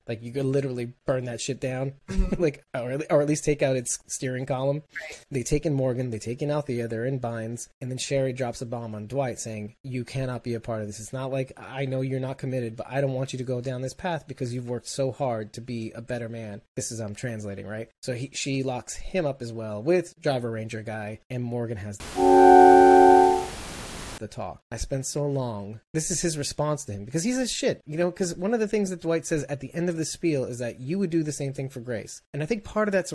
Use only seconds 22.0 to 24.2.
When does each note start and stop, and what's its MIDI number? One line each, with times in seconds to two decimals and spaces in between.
22.17 23.50 61
22.17 23.50 66
22.17 23.50 69
22.17 23.50 78
22.17 23.50 79
22.17 23.50 81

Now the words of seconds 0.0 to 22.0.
Like you could literally burn that shit down, mm-hmm. like or, or at least take out its steering column. They take in Morgan, they take in Althea, they're in binds, and then Sherry drops a bomb on Dwight saying, "You cannot be a part of this. It's not like I know you're not committed, but I don't want you to go down this path because you've worked so hard to be a better man." This is I'm translating, right? So he, she locks him up as well with Driver Ranger guy, and Morgan has